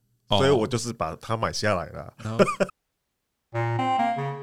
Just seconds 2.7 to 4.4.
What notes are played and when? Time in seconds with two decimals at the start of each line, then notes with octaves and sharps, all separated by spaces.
3.54 A#2
3.79 C4
3.99 A#3
4.17 C#3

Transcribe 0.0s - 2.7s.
所以我就是把它买下来了，